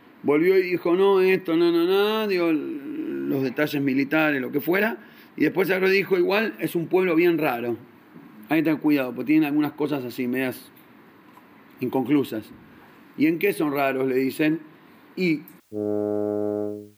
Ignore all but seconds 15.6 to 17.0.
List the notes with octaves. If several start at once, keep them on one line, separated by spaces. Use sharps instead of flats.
G#2